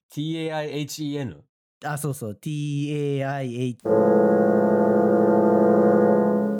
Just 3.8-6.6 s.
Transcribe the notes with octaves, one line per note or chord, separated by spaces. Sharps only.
A2 C#3 E3 F3 G#3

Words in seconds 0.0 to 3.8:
t-a-i-h-e-n? あ、そうそう。t-a-i-h-e-n